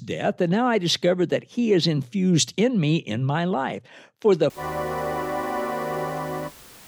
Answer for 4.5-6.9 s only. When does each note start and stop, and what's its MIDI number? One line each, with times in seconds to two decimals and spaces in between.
4.57 6.47 39
4.57 6.47 51
4.57 6.47 60
4.57 6.47 66
4.57 6.47 74
4.57 6.47 83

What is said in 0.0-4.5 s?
death, and now I discover that he is infused in me in my life. For the